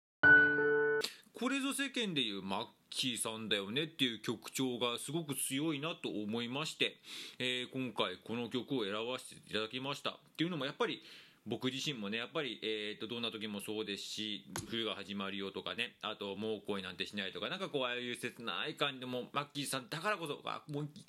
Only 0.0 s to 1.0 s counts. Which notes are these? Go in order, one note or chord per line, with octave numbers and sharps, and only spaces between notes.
D3 F#6
A4